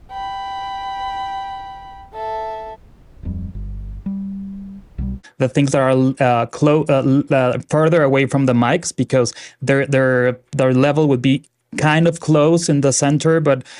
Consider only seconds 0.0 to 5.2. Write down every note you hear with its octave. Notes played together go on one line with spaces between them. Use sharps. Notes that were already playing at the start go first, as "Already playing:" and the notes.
G5 B5
A4 E5
D1 F2 G3
G1
G3
B1 B2 F#3 G3